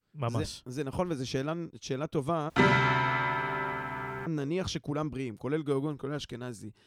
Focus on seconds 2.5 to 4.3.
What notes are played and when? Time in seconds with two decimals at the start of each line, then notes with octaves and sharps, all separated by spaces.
2.56 D2 C3 G3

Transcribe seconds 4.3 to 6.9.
נניח שכולם בריאים, כולל גיאוגון, כולל אשכנזי.